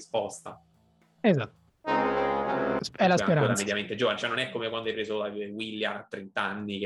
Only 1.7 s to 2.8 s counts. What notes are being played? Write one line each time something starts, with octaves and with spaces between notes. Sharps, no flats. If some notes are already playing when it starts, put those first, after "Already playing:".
C#2 C#3 G#3 C4 D#4
C4
C#2 C3 F#3 C4 C#4